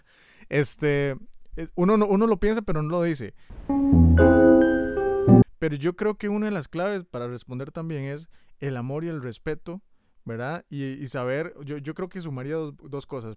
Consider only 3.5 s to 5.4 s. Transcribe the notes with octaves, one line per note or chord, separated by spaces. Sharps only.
C#4
E2
C4 E4 G#4 C5 F#6
G6
G4
A#2 F#3 G3 B3 C4 G4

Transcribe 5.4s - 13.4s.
Pero yo creo que una de las claves para responder también es el amor y el respeto ¿verdad? Y, saber, yo, creo que sumaría dos, cosas.